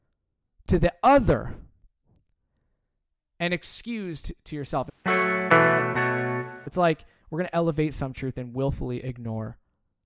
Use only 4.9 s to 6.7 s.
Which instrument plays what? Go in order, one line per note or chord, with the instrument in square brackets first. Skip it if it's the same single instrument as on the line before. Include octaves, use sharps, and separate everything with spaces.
[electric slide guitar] F#3 A3 F#4 A4 C#5
[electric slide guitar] B2 A3 F#4 A4 C#5 [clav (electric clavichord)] E3
[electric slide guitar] B2 A3 F#4 A4 C#5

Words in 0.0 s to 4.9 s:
to the other and excused to yourself.